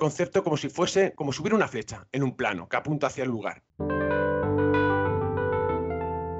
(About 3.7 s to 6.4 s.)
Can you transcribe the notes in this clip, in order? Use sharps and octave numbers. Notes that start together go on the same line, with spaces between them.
E2 D3 G3
C5
D5
B4
G1 G2 D3 A4
B4
B4
G4
G1 F2 C3 A4
G4
B4
A4
E2 C3 E3 A4
F5
A5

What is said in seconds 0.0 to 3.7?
concepto como si fuese, como si hubiera una flecha en un plano que apunta hacia el lugar